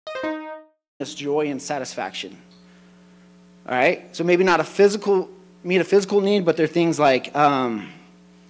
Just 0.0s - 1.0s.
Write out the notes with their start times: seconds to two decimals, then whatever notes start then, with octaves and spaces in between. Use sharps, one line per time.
0.07 D#5
0.15 C5
0.23 D#4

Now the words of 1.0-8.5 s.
us joy and satisfaction. All right? So maybe not a physical, meet a physical need, but they're things like um,